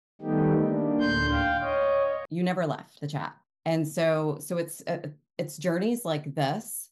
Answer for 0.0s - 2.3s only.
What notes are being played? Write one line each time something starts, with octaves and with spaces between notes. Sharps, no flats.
D#3 G3 A3 B3 D#4 G4
A#3 D4
D2 A2 D3 C6 G6
F5 G5
C#5 D#5